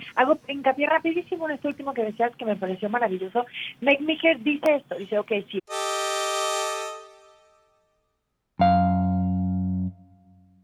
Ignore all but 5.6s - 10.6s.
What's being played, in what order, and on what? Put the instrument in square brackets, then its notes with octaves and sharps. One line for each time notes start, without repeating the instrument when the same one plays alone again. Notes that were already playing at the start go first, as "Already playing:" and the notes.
[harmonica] G4 A4 D#5
[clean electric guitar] F#2 F5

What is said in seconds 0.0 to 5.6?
hago hincapié rapidísimo en este último que decías que me pareció maravilloso. Meg Mijer dice esto, dice, ok, sí,